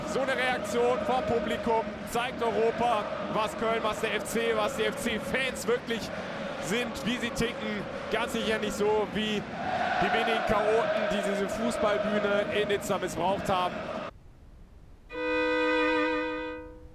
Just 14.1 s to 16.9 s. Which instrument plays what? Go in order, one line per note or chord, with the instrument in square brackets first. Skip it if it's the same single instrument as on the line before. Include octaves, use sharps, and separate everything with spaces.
[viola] D#4 B4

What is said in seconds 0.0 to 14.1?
So eine Reaktion vom Publikum zeigt Europa, was Köln, was der FC, was die FC-Fans wirklich sind, wie sie ticken. Ganz sicher nicht so wie die wenigen Chaoten, die diese Fußballbühne in Nizza missbraucht haben.